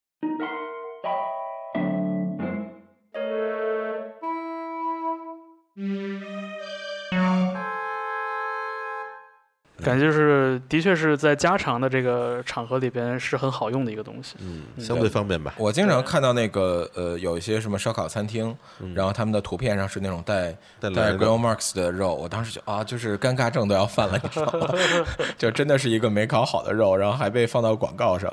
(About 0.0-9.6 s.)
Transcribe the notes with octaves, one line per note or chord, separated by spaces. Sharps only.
D#4
A#4 E5 F#5 B5 C6
C#5 D#5 E5 G5 B5
A2 D3 F#3 C4 D4 E5
F#2 G#3 C4 C#4 E4 C5
A3 A#4 C#5 D#5
E4
G3
D#5
D5 G6
F#3 F5 C#6 D6
A4 C5 G#5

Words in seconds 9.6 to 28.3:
感觉就是的确是在家常的这个场合里边是很好用的一个东西。嗯，相对方便吧。我经常看到那个呃，有一些什么烧烤餐厅，嗯然后他们的图片上是那种带带 grill marks 的肉，我当时就啊，就是尴尬症都要犯了，你知道吗？就真的是一个没烤好的肉，然后还被放到广告上。